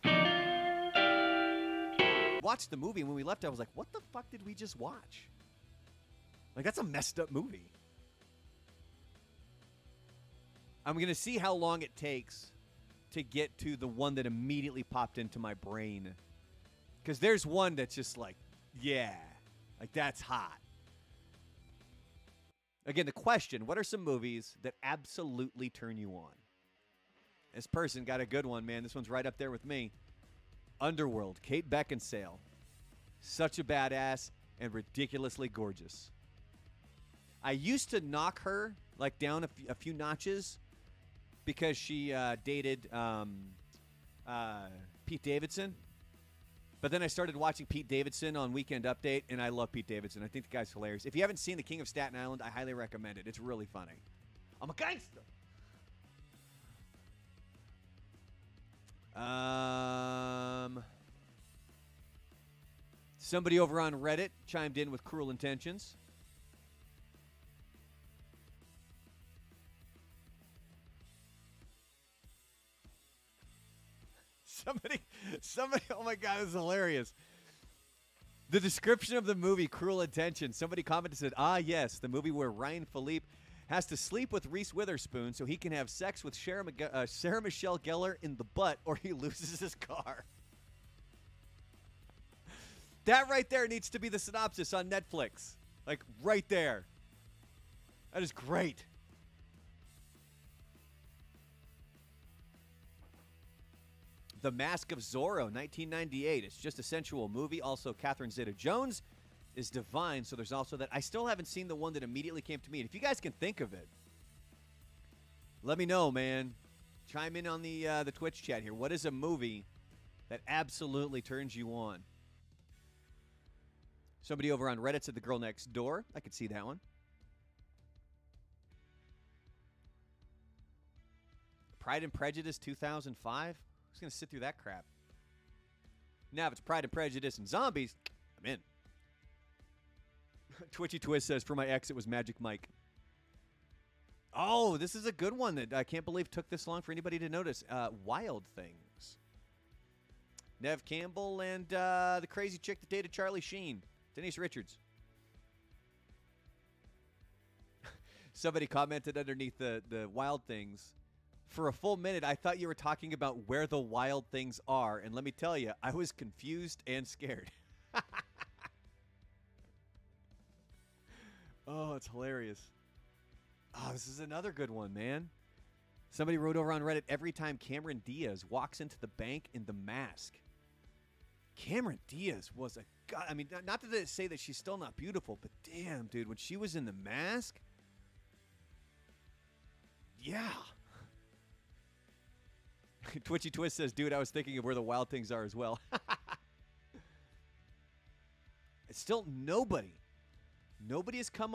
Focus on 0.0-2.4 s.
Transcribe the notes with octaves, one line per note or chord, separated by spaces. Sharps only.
E2 D3 F3 D#4 D5
F4
E4 G4 D5 F5
E4 F#4 G4 A4 A#4 C5